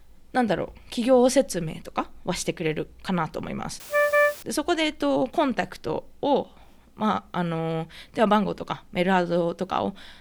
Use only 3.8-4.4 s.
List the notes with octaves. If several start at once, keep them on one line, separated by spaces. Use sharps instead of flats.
D5
D5